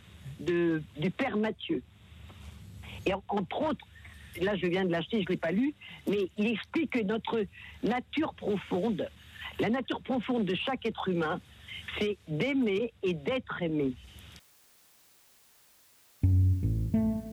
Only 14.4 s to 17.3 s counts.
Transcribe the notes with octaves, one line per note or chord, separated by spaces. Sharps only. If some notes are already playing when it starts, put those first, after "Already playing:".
F#2
A1
A3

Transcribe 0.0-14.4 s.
Du Père Mathieu. Et en- entre autres, là je viens de l'acheter, je ne l'ai pas lu, mais il explique que notre nature profonde, la nature profonde de chaque être humain, c'est d'aimer et d'être aimé.